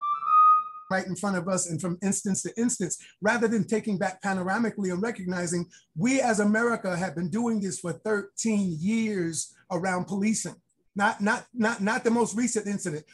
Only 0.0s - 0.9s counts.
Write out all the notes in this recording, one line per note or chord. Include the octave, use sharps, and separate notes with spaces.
D6
E6
D#6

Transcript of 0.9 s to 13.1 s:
right in front of us and from instance to instance, rather than taking back panoramically and recognizing we as America have been doing this for 13 years around policing not not not not the most recent incident.